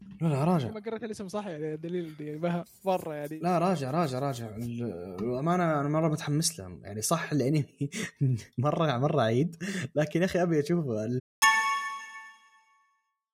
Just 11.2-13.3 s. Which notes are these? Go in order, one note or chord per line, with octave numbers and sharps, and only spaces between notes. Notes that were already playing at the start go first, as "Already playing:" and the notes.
A5 C#6 A6 C#7 F7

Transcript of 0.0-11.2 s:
لا لا راجع. ما قريت الاسم صح؟ يعني دليل يعني مرة يعني. لا راجع راجع راجع. ال- الأمانة أنا مرة متحمس له. يعني صح الانمي مرة مرة عيد. لكن يا أخي أبي اشوفه